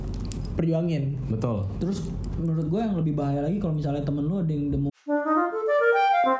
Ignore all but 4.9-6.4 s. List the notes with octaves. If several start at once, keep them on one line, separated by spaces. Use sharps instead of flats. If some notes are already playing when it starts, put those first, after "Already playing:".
D4
D#4
F4
A4
D5
A#4
G5
F5
C4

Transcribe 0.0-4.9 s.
perjuangin. Betul. terus menurut gue yang lebih bahaya lagi kalau misalnya temen lu ada yang udah mau